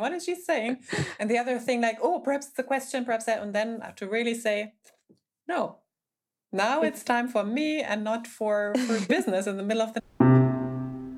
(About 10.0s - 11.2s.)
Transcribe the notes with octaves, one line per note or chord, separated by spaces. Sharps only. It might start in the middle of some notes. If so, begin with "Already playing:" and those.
C3